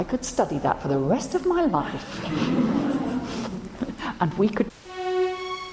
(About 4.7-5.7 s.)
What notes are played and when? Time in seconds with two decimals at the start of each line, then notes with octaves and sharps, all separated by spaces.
4.84 F#4
5.28 C#6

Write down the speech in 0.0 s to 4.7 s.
could study that for the rest of my life. and we could